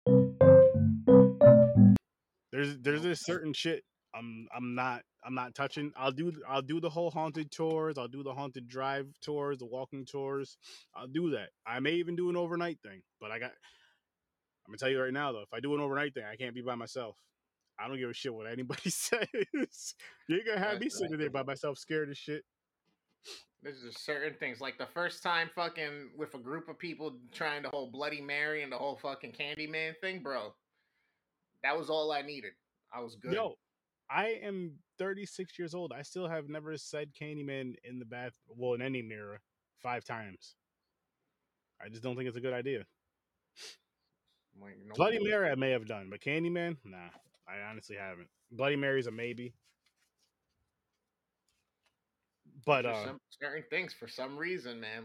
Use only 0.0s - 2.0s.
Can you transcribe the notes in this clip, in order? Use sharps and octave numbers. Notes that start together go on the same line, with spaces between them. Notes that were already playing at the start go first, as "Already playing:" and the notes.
C3 G3 C4 B4
G2 D3 F3 C4 C5
G2 D3 A3
C3 G3 C4 B4
B2 A3 C4 D5
A2 G3 B3